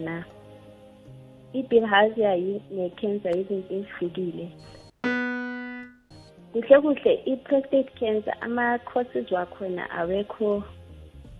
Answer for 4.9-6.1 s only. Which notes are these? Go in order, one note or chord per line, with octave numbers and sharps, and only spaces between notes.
B3